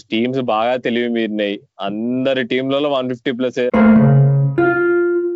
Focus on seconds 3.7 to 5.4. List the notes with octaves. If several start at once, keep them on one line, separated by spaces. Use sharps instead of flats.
A3 A#3 C5
C#3
F4